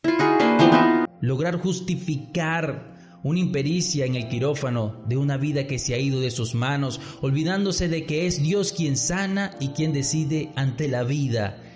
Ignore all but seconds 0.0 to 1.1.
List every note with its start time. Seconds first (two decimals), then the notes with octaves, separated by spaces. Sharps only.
0.04 E4 F4
0.19 D#4 F#4 G#4
0.40 A#3 D4 B4 C5
0.59 E3 F3 B3 C4
0.72 B3 D#4 F4 E5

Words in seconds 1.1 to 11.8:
lograr justificar una impericia en el quirófano de una vida que se ha ido de sus manos, olvidándose de que es Dios quien sana y quien decide ante la vida